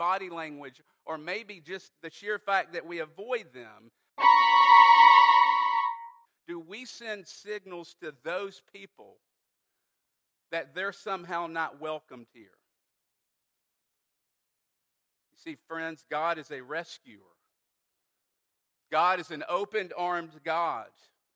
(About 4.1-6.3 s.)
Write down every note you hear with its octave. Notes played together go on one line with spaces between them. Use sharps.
A#5 B5 C#6